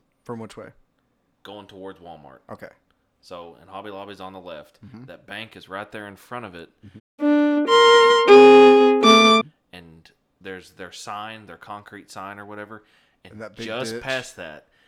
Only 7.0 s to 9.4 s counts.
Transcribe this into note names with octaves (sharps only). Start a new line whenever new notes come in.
D4
A#4 C6
C4 G#4
A3 D6